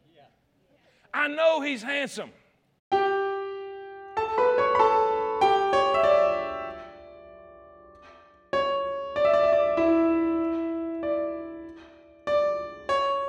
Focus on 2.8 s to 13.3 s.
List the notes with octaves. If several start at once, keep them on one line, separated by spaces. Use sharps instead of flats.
G4 G5
A4 A5
B4 B5
C#5 C#6
B5
A4 A5
G4 G5
C#5
E5
D5
C#5
D5
E5
D5
E5
D5
E4 E5
D5
D5
C#5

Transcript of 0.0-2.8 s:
I know he's handsome.